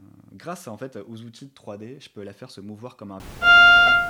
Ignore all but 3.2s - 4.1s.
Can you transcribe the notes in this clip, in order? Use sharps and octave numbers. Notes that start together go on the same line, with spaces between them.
F5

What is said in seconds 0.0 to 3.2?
grâce en fait, aux outils de 3D, je peux la faire se mouvoir comme un